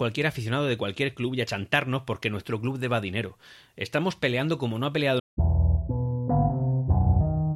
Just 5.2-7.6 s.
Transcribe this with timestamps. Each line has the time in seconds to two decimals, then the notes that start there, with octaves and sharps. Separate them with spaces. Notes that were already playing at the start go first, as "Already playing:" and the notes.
5.38 B1 E2
5.89 B2
6.29 G#1 D3 A#3 B3
6.49 C3
6.88 E1 B1 F#2
7.21 D#3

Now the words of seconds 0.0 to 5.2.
cualquier aficionado de cualquier club y achantarnos porque nuestro club deba dinero. Estamos peleando como no ha peleado